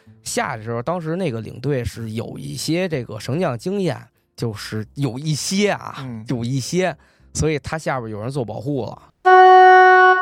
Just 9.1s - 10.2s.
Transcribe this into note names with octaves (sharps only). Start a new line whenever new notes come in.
F#4